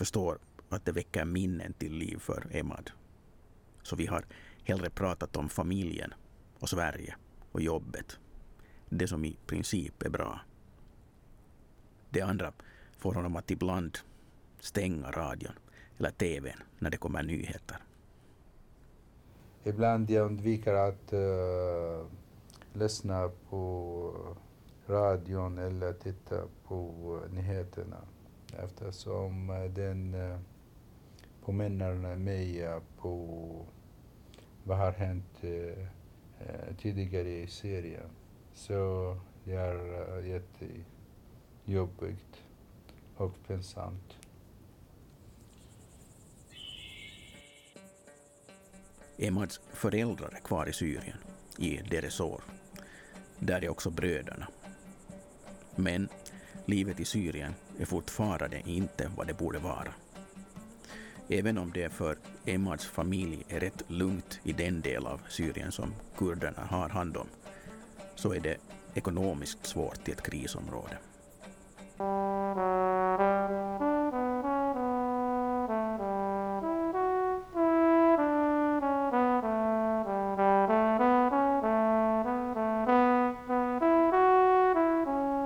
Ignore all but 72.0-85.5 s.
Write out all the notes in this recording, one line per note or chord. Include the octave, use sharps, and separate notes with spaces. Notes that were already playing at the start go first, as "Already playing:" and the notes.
Already playing: G3
F#3
G3
G3
D4
B3
C#4
B3
A3
G3
E4
F#4
E4
D4
C#4
B3
A3
G3
G3
A3
B3
C#4
A3
B3
A3
B3
B3
E4
F#4
E4
C#4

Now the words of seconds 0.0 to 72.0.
förstår att det väcker minnen till liv för Emad. Så vi har hellre pratat om familjen och Sverige och jobbet. Det som i princip är bra. Det andra får honom att ibland stänga radion eller TVn när det kommer nyheter. Ibland jag undviker att uh, lyssna på radion eller titta på eh, nyheterna eftersom eh, den eh, påminner mig på vad har hänt tidigare i Syrien. Så Det är jättejobbigt och pinsamt. Emads föräldrar är kvar i Syrien, i Deresor. Där är också bröderna. Men livet i Syrien är fortfarande inte vad det borde vara. Även om det för Emads familj är rätt lugnt i den del av Syrien som kurderna har hand om, så är det ekonomiskt svårt i ett krisområde.